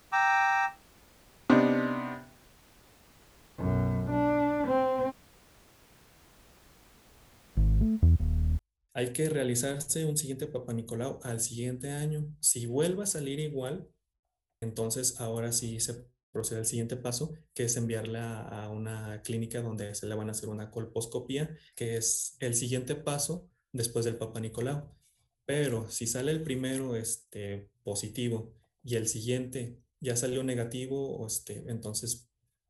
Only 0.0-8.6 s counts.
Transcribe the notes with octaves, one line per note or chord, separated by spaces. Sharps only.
G5 A#5 D6 E6
C3 B3 D4 D#4
B1 F#2
D4
C4
G#1
A3
E2
D#1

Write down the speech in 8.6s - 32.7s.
Hay que realizarse un siguiente Nicolau al siguiente año. Si vuelve a salir igual, entonces ahora sí se procede al siguiente paso, que es enviarla a una clínica donde se le van a hacer una colposcopía, que es el siguiente paso después del Papa Nicolau. Pero si sale el primero este, positivo y el siguiente ya salió negativo, este, entonces